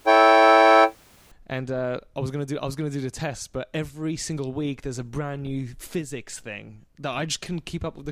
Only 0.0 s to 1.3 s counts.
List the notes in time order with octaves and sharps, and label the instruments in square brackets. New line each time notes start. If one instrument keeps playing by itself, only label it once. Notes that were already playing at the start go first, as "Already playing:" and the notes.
[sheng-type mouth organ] E4 A4 C#5 G5